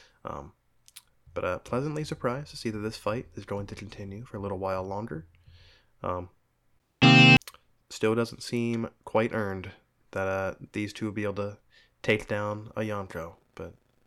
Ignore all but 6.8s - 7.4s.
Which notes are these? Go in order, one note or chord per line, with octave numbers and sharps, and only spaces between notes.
C3 D#3 A#3 C4 G4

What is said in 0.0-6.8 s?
Um, but uh, pleasantly surprised to see that this fight is going to continue for a little while longer. Um,